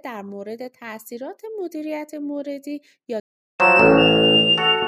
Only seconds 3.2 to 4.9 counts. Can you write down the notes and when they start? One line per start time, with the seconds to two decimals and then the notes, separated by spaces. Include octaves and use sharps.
3.60 F3 F#3 E7
3.79 A1
3.97 F7
4.58 F#4 A4